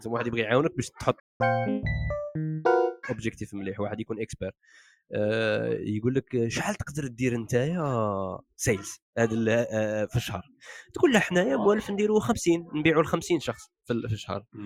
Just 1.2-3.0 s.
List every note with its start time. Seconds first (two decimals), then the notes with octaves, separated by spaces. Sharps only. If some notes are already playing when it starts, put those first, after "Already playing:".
1.40 A#2 C5 F5 G5 G6 C#7
1.66 G#3 C4
1.83 A1 D2 B6
2.10 D5
2.35 D#3
2.65 F4 F#4 A#4 B4 F#5 F6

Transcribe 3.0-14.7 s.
objective مليح واحد يكون expert آه يقول لك شحال تقدر دير انت sales هذا آه في الشهر؟ تقول له حنايا موالف نديروا 50 نبيعوا ل 50 شخص في الشهر.